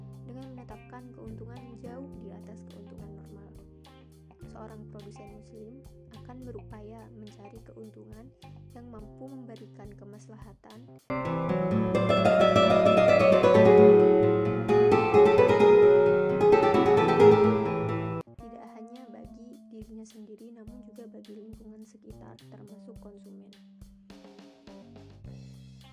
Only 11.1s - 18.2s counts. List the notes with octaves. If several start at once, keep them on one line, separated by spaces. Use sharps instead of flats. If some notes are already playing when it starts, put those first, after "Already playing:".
Already playing: C3 C5 D5
E3
F#3
A2
A2 C5 D5
D5 E5
F#3
D#5 F5
F#3 D5 E5
D5 E5
A2
D#5 F5
A2 D5 E5
D#5 F5
F#3 D5 E5
C#5 D#5
F#3 C5 D5
B4 C#5
A2 G4 A4
F#4 G#4
A2
F#3
F3
A#2
A#2 F#4 G#4
F3 G4 A4
F#3 F#4 G#4
G4 A4
B2 A4 B4
G#4 A#4
B2 G#4 A#4
F#3
D#3
C3
G#4
F#3 G4 A4
G4 A4
C3 E4 F#4
F#4 G#4
E3 G4 A4
G4 A4
A2 G#4 A#4
G4 A4
A2
E3
E3